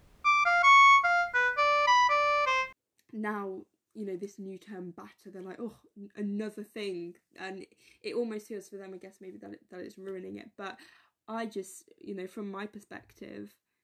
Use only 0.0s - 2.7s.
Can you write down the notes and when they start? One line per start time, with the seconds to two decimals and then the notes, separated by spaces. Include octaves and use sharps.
0.25 D6
0.45 F5
0.63 C#6
1.04 F5
1.34 B4
1.58 D5
1.87 B5
2.10 D5
2.47 C5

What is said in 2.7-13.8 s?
now, you know, this new term batter, they're like, oh, another thing. And it almost feels for them, I guess, maybe that, it, that it's ruining it. But I just, you know, from my perspective,